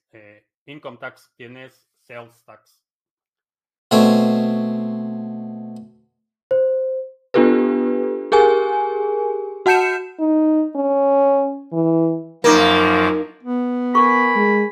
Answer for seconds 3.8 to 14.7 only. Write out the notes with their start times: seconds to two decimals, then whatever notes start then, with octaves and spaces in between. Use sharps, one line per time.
3.91 B2 A3 C4 C#5
6.51 C5
7.34 B3 D4 F4 G4 A4 B4
8.32 G4 G#4 A#4 G#5
9.66 F#4 F#5 A5 G6 C#7 E7
10.20 D#4
10.76 C#4
11.73 E3
12.44 F#2 F3 A#3 D#4 A#4
13.43 B3
13.95 A#4 G#5 B5 C#6
14.36 G#3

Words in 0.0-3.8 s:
eh, income tax, tienes sales tax,